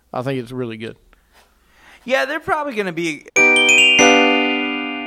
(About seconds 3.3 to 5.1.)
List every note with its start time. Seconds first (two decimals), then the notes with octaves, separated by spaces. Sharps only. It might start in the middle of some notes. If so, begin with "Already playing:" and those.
3.36 B3 D#4 G4 B4 D7
3.56 G7
3.69 D#7
3.78 F7
3.99 B3 D4 G4 B4 F5 C7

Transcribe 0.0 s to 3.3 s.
I think it's really good. Yeah, they're probably going to be.